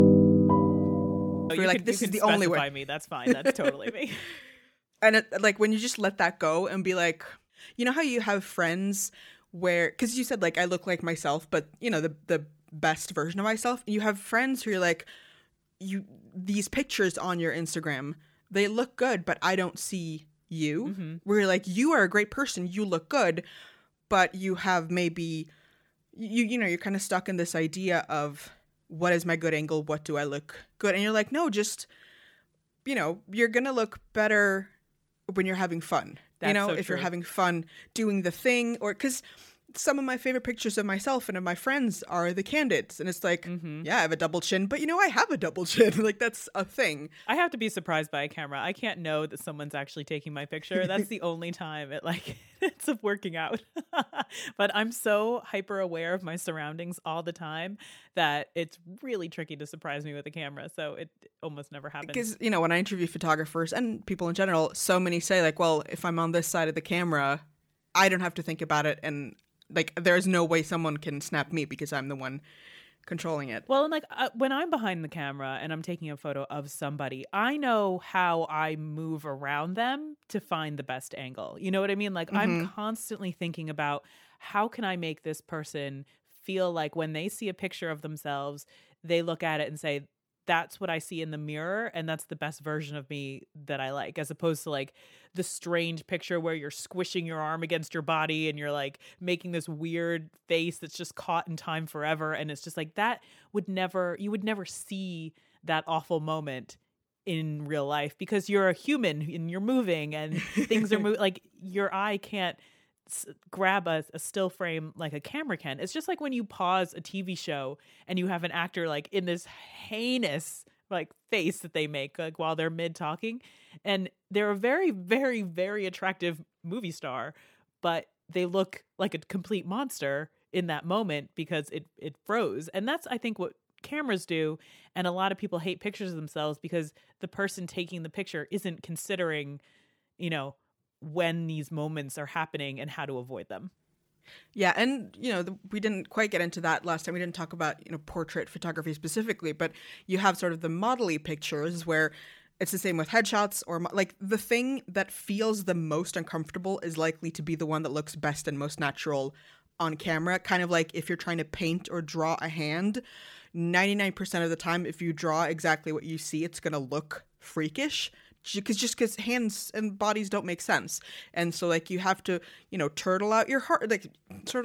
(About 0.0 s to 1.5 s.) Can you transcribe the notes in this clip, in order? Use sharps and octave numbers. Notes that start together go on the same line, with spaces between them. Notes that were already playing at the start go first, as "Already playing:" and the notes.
Already playing: G2 D#3 G3 B3
B5